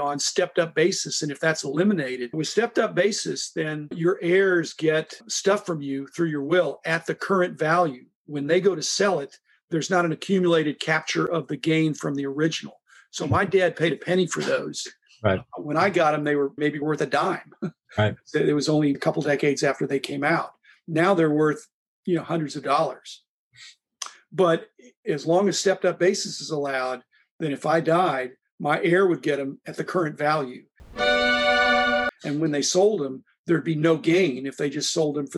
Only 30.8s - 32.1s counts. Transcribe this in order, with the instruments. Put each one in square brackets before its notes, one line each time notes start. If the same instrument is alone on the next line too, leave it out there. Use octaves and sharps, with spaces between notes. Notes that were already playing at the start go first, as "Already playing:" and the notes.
[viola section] B3 D5 F#5